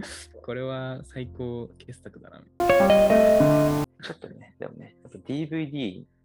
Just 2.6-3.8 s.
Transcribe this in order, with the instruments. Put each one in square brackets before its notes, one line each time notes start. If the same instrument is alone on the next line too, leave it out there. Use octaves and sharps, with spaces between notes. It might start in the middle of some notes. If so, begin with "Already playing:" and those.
Already playing: [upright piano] F4
[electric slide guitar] C#5
[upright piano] G3
[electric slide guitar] D#5
[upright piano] A3 [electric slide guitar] D#5
[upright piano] D3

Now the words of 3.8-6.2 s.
ちょっとね、でもね、やっぱ DVD、